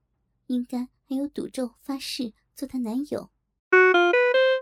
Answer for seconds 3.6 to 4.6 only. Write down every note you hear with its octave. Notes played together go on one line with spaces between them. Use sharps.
F#4
F4
B4
C5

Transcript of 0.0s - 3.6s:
应该还有赌咒、发誓做他男友，